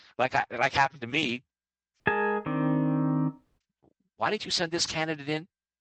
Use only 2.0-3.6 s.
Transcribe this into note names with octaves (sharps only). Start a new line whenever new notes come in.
G#3 G#4 A#4 G#5 A5
D#3 C4 D4